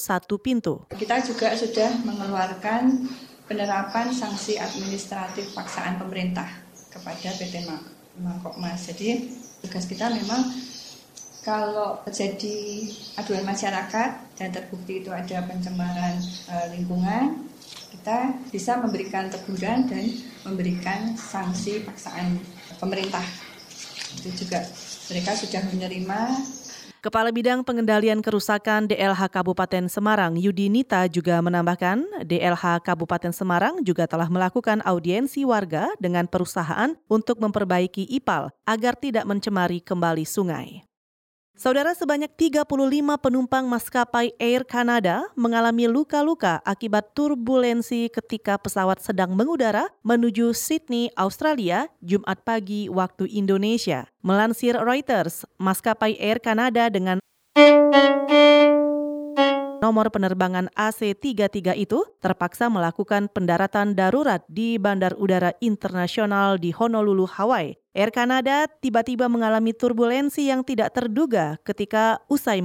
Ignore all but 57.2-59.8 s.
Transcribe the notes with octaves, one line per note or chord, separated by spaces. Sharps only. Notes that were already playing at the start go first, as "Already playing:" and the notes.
D4
C#4
D4
C#4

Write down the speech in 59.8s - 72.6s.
nomor penerbangan AC-33 itu terpaksa melakukan pendaratan darurat di Bandar Udara Internasional di Honolulu, Hawaii. Air Canada tiba-tiba mengalami turbulensi yang tidak terduga ketika usai